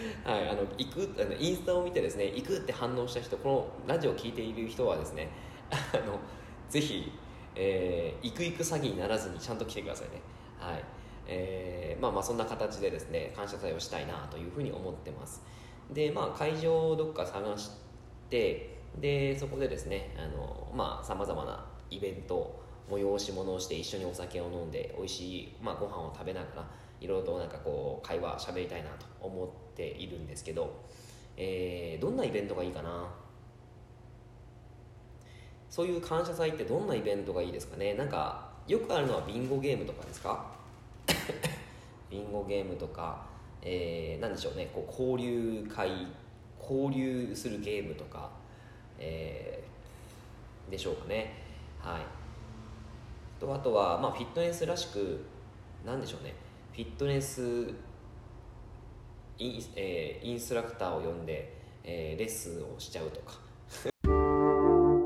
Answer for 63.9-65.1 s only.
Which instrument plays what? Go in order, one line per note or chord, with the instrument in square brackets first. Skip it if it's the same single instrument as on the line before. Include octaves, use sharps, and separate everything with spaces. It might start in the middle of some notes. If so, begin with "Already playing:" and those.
[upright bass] D2 [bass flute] D3 [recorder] G4
[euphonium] F4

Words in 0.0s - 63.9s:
はい、あの行くあのインスタを見てですね行くって反応した人このラジオを聴いている人はですねあのぜひ、えー、行く行く詐欺にならずにちゃんと来てくださいね。はい。えー、まあまあそんな形でですね感謝祭をしたいなというふうに思ってます。でまあ会場をどっか探してでそこでですねあのまあさまざまなイベント催し物をして一緒にお酒を飲んで美味しい、まあ、ご飯を食べながらいろいろとなんかこう会話しゃべりたいなと思っているんですけど、えー、どんなイベントがいいかな？そういう感謝祭ってどんなイベントがいいですかね？なんかよくあるのはビンゴゲームとかですか？ビンゴゲームとか、えー、なんでしょうねこう交流会交流するゲームとか、えー、でしょうかね。はい。とあとは、まあ、フィットネスらしくなんでしょうね。フィットネスイン,、えー、インストラクターを呼んで、えー、レッスンをしちゃうとか。